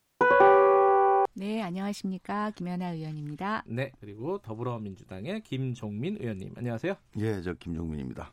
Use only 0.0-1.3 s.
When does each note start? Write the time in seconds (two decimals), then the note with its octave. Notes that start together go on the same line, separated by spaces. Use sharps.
0.21 B4
0.30 C#5
0.40 G4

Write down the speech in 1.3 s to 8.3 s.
네, 안녕하십니까. 김현아 의원입니다. 네, 그리고 더불어민주당의 김종민 의원님, 안녕하세요. 예, 저 김종민입니다.